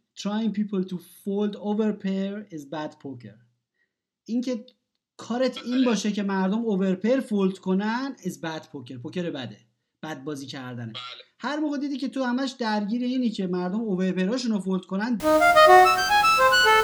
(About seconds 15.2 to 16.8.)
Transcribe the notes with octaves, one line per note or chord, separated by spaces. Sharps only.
D#4
F5
D#5
F#4
E6
G6
G#5
E6
C5
F#6
A4